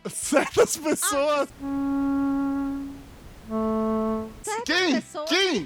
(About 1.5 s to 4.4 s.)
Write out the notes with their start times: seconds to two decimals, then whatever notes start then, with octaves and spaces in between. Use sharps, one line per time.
1.58 C#4
3.45 A3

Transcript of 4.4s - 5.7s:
certas Quem? pessoas Quem?